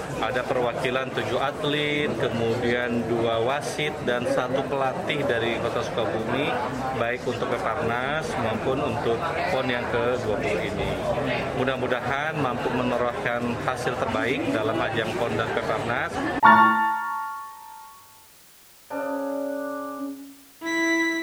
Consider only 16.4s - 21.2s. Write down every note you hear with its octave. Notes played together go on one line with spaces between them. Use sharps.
A5 A#5 C#6 F6 A6
C#3 D4
E4 B6